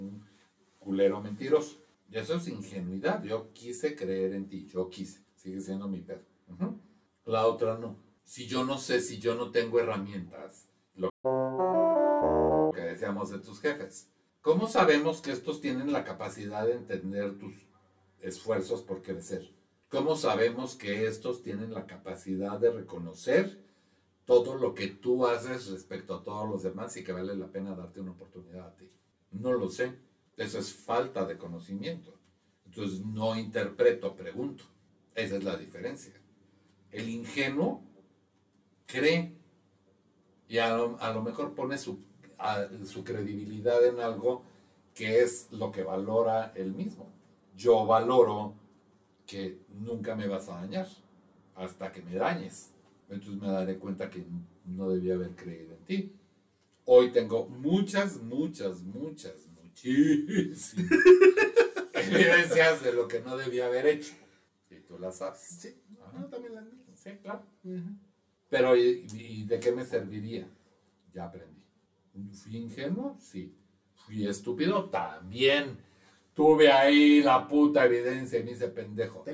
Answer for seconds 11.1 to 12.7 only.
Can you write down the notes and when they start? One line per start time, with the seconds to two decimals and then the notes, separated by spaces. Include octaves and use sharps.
11.25 C3
11.58 F#3
11.73 E4
11.95 D4
12.22 D#2
12.50 D#3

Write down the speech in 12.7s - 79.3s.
que decíamos de tus jefes, ¿cómo sabemos que estos tienen la capacidad de entender tus esfuerzos por crecer? ¿Cómo sabemos que estos tienen la capacidad de reconocer todo lo que tú haces respecto a todos los demás y que vale la pena darte una oportunidad a ti? No lo sé. Eso es falta de conocimiento. Entonces no interpreto, pregunto. Esa es la diferencia. El ingenuo cree y a lo, mejor pone su credibilidad en algo que es lo que valora él mismo. Yo valoro que nunca me vas a dañar hasta que me dañes. Entonces me daré cuenta que no debía haber creído en ti. Hoy tengo muchas, muchas, muchas, muchísimas evidencias de lo que no debía haber hecho. Y tú las sabes. Sí, Ajá. no, también las vi. Sí, claro. Pero ¿y, y de qué me serviría? Ya aprendí. ¿Fui ingenuo? Sí. ¿Fui estúpido? También. Tuve ahí la puta evidencia y me hice pendejo. Te